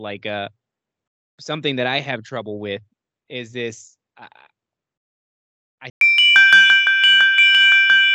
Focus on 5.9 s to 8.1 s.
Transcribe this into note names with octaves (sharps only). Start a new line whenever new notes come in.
D7
F#7
G6
G6
G6
G6
F#7
G6
D7
F#7
G6
G6